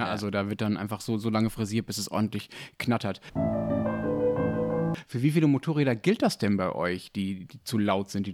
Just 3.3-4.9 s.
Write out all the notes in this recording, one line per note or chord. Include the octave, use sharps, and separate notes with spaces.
A1 E5
D5
A1 D5
C5
D3 B4
B4
A1 C5
B4
E3 C5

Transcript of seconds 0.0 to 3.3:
Ja. Also da wird dann einfach so, so lange frisiert, bis es ordentlich knattert.